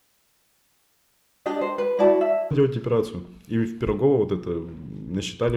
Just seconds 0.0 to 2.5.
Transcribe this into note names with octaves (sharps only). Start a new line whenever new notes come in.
D4 G4 D#5
C5
B4
E4 F#4 D5 A5
E5